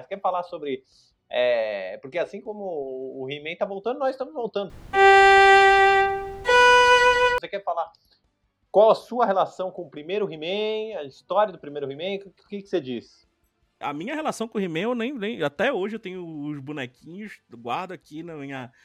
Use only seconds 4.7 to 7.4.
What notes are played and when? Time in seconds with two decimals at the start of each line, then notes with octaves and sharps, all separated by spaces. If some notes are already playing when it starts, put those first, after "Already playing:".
4.95 G4
6.46 B4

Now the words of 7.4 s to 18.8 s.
Você quer falar qual a sua relação com o primeiro He-Man, a história do primeiro He-Man? O que, que você diz? A minha relação com o He-Man, eu nem, nem, Até hoje eu tenho os bonequinhos, guardo aqui na minha.